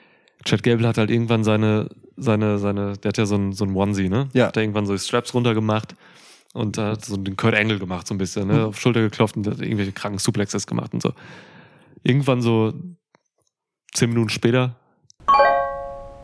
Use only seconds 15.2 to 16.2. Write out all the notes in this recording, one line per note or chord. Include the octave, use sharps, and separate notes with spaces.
C#6
G#5
C#5
F5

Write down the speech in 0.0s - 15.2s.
Chad Gable hat halt irgendwann seine, seine, seine, der hat ja so ein, so ein Onesie, ne? Ja. Hat er irgendwann so die Straps runtergemacht und hat so den Kurt Angle gemacht, so ein bisschen, ne? Auf Schulter geklopft und hat irgendwelche kranken Suplexes gemacht und so. Irgendwann so zehn Minuten später